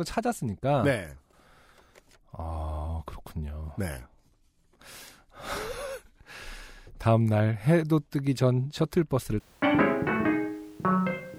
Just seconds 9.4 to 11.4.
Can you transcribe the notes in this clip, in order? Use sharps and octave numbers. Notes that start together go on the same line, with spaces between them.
C#4 D4 C#5 F#5 G5 A5
G#3 C4 E4 G4 C#5
A3 E4 F#4
D#4 G#4
F#3
C5